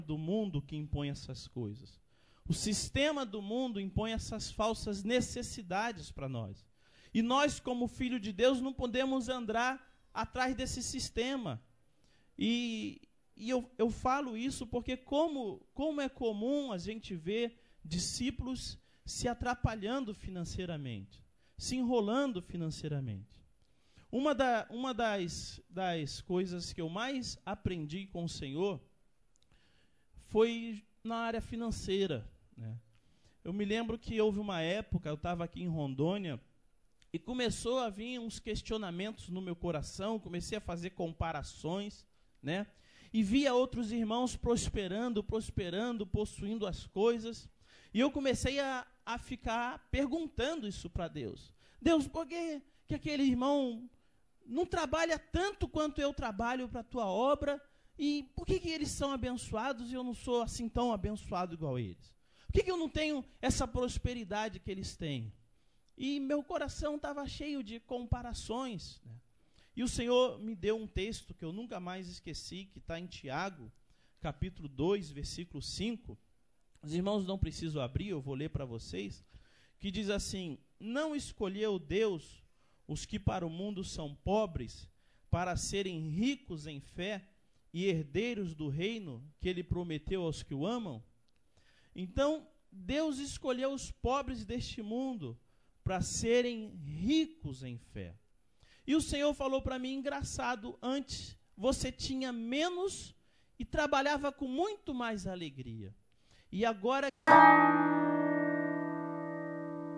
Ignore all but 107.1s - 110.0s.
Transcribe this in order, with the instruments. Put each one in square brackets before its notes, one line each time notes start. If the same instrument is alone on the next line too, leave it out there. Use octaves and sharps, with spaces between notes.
[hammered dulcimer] E3 D4 D#4